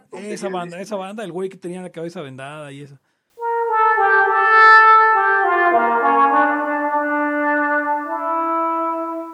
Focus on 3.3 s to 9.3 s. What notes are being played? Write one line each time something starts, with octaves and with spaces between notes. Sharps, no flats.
A#4
A4
G4
A4
G4
F4
A#3
C#4
D4
D4
D4
E4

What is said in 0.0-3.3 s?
esa banda, esa banda, el güey que tenía la cabeza vendada y esa.